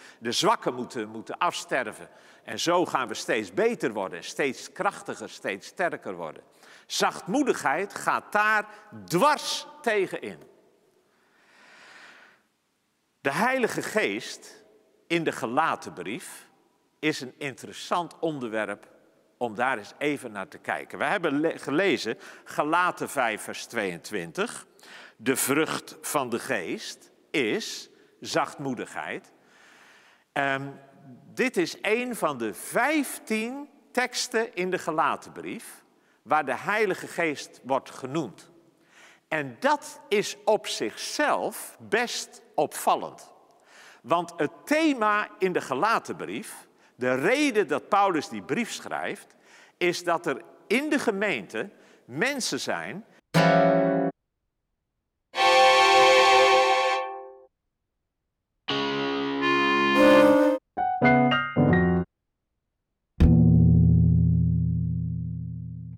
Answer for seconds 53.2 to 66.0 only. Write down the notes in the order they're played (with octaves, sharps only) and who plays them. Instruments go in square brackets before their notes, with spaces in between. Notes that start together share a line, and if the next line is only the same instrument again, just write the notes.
[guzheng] E3 F3 G3 C#4 E4 F#4
[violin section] F4 G4 C5 G5 A5 C#6
[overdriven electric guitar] C#3 G#3
[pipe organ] F4
[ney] D4 [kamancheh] D#4 C5
[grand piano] F#5 G5
C#3 B3 E5 F#5 F#6 C7
D#6 F6 G6 A#6 F7
G#2 D3 B3 C4
F2 F#4 A#6
[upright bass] E2 A#2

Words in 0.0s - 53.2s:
De zwakken moeten, moeten afsterven. En zo gaan we steeds beter worden, steeds krachtiger, steeds sterker worden. Zachtmoedigheid gaat daar dwars tegenin. De Heilige Geest in de gelaten brief is een interessant onderwerp om daar eens even naar te kijken. We hebben gelezen Galaten 5, vers 22. De vrucht van de geest is zachtmoedigheid. Um, dit is een van de vijftien teksten in de Galatenbrief waar de Heilige Geest wordt genoemd. En dat is op zichzelf best opvallend. Want het thema in de Galatenbrief, de reden dat Paulus die brief schrijft, is dat er in de gemeente mensen zijn